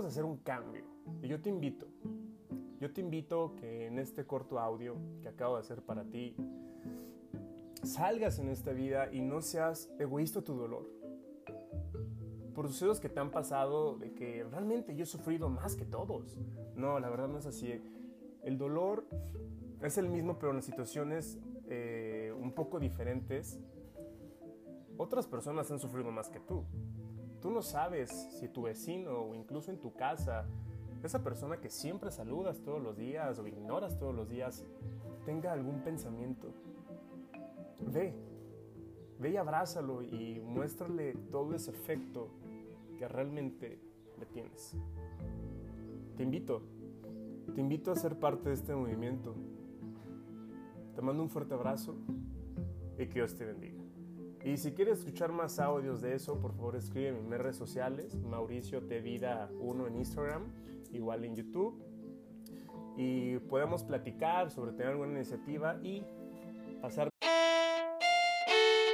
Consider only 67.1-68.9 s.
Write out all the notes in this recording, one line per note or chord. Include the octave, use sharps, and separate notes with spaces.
E4
F5
F#4 A4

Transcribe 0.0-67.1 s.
hacer un cambio y yo te invito, yo te invito que en este corto audio que acabo de hacer para ti, salgas en esta vida y no seas egoísta tu dolor. por sucesos que te han pasado, de que realmente yo he sufrido más que todos. No, la verdad no es así. El dolor es el mismo, pero en situaciones eh, un poco diferentes. Otras personas han sufrido más que tú. Tú no sabes si tu vecino o incluso en tu casa, esa persona que siempre saludas todos los días o ignoras todos los días, tenga algún pensamiento. Ve, ve y abrázalo y muéstrale todo ese efecto que realmente le tienes. Te invito, te invito a ser parte de este movimiento. Te mando un fuerte abrazo y que Dios te bendiga. Y si quieres escuchar más audios de eso, por favor escribe en mis redes sociales, Mauricio Te Vida 1 en Instagram, igual en YouTube. Y podemos platicar sobre tener alguna iniciativa y pasar